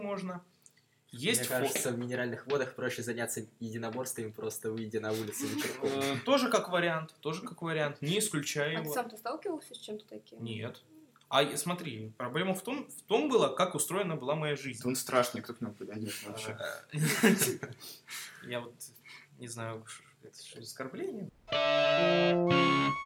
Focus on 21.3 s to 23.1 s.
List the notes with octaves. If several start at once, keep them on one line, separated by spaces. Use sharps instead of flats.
A4 D5 E5
F3
C#2 C#4 C#6